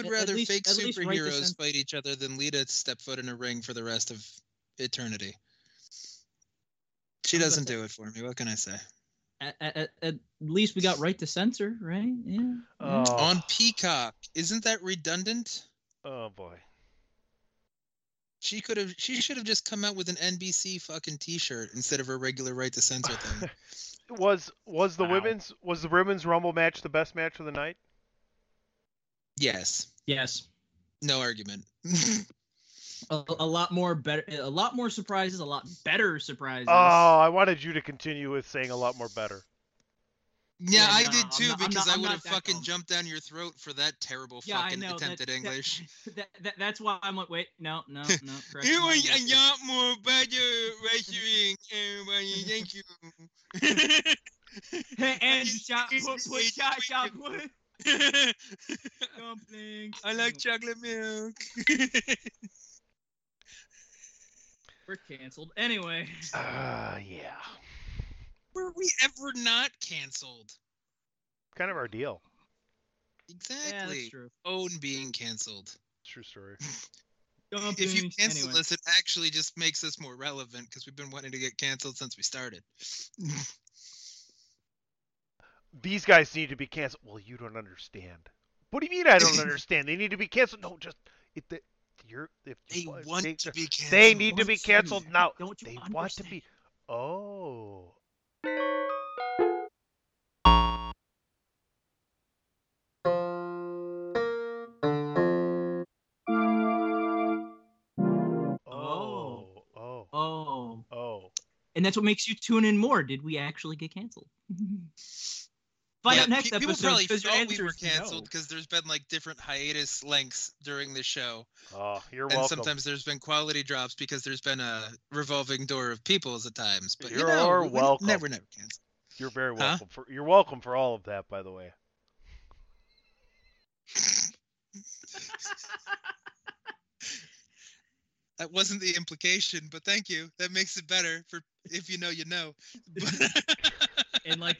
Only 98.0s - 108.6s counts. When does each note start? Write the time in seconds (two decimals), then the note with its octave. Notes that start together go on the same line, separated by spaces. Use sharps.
98.44 D#4 C5 B6
98.57 C#5 C#6
98.89 D#6
99.18 B4 F#5
99.39 F4 G#4 A4
100.45 A#1 A#5 C#6
103.05 F3
104.15 A#3
104.83 D3
105.16 F2
106.26 A3 E4 F5 D6
107.97 C#3 E3 G3 A#3 F4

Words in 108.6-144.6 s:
oh, oh, oh, Oh. oh. And that's what makes you tune in more. Did we actually get canceled? Find Yeah, out next pe- people episode probably because thought we were canceled because there's been like different hiatus lengths during the show, Oh, you're and welcome. And sometimes there's been quality drops because there's been a revolving door of peoples at times. But you You're know, we welcome. never, never cancel. You're very Huh? welcome for you're welcome for all of that, by the way. That wasn't the implication, but thank you. That makes it better for if you know, you know. and like